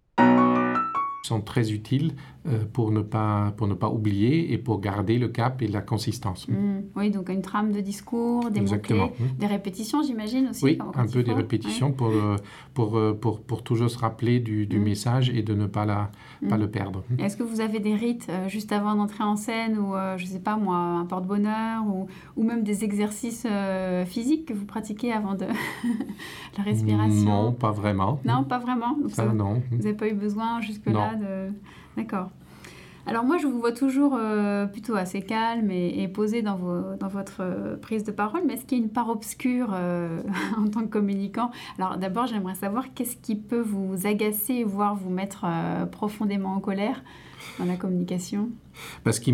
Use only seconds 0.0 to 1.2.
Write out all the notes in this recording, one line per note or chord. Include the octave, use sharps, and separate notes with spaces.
B1 B2 F#3 B3 A#5
C#6
D6
E6
C#6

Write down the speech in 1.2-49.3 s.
sont très utiles pour, ne pas, pour ne pas oublier et pour garder le cap et la consistance. Mm. Oui, donc une trame de discours, des mots-clés, des répétitions, j'imagine aussi. Oui, un peu des faut. répétitions pour, euh, pour, euh, pour, pour toujours se rappeler du, du Mm. message et de ne pas, la, pas Mm. le perdre. Est-ce que vous avez des rites euh, juste avant d'entrer en scène ou, euh, je sais pas moi, un porte-bonheur ou, ou même des exercices euh, physiques que vous pratiquez avant de la respiration? Non, pas vraiment. Non, pas vraiment. Donc Ça, ça- non. Vous n'avez pas eu besoin jusque-là de... D'accord. Alors moi, je vous vois toujours euh, plutôt assez calme et, et posé dans, vos, dans votre euh, prise de parole, mais est-ce qu'il y a une part obscure euh, en tant que communicant? Alors d'abord, j'aimerais savoir qu'est-ce qui peut vous agacer, voire vous mettre profondément en colère dans la communication? Parce qu'il